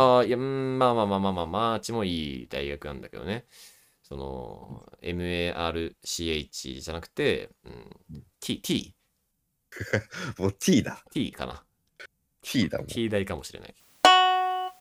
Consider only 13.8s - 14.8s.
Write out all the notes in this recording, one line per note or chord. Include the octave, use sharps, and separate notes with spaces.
F#4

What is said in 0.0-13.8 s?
ああ、いや、うんまあまあまあまあまあ、マーチもいい大学なんだけどね。その、MARCH じゃなくて、うん、T、T、もう T だ。T かな。T だもん。T 大かもしれない。